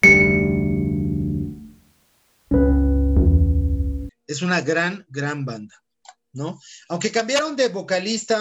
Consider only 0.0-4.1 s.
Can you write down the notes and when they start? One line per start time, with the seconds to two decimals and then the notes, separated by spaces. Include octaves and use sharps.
0.03 F1 D2 G3 C#7
2.51 G1 C#2 C#4 B4
3.17 E2